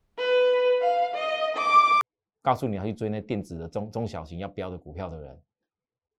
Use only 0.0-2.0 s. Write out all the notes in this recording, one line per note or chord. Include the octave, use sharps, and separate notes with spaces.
B4
F5
D#5
D6